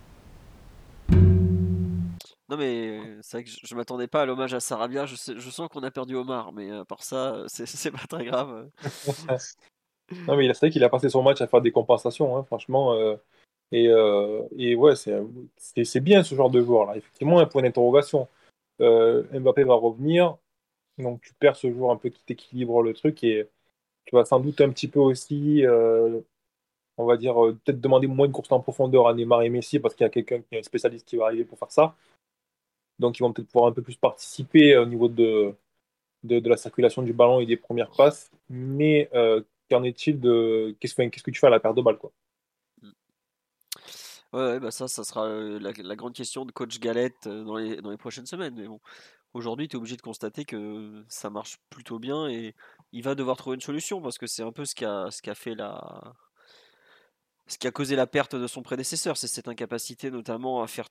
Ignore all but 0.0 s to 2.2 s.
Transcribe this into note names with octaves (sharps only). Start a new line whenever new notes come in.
F#2 F3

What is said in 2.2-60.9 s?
Non, mais c'est vrai que je, ne m'attendais pas à l'hommage à Sarabia. Je, je sens qu'on a perdu Omar, mais à part ça, c'est pas très grave. non, mais c'est vrai qu'il a passé son match à faire des compensations, hein, franchement. Euh, et, euh, ouais, c'est bien ce genre de joueur là. Effectivement, un point d'interrogation. Euh, Mbappé va revenir, donc tu perds ce joueur un peu qui t'équilibre le truc et tu vas sans doute un petit peu aussi on va dire, euh, peut-être demander moins de courses en profondeur à Neymar et Messi parce qu'il y a quelqu'un qui est un spécialiste qui va arriver pour faire ça. Donc ils vont peut-être pouvoir un peu plus participer au niveau de, de, la circulation du ballon et des premières passes. Mais euh, qu'en est-il de. Qu'est-ce, que tu fais à la paire de balles quoi? Ouais, bah ça, ça sera la, grande question de coach Galette dans les, prochaines semaines. Mais bon, aujourd'hui, tu es obligé de constater que ça marche plutôt bien et il va devoir trouver une solution parce que c'est un peu ce ce qu'a fait la, ce qui a causé la perte de son prédécesseur, c'est cette incapacité notamment à faire